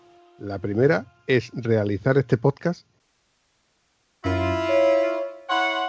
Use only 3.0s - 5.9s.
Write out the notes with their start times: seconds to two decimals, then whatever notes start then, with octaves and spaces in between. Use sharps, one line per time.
4.25 F#2 E4 F4
4.69 C#5
5.50 E4 C#5 F#5 C6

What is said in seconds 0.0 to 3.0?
La primera es realizar este podcast